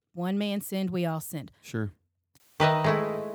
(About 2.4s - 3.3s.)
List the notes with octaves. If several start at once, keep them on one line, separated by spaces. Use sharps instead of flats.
D#3 B4 D#5 E5
G#3 A3 E4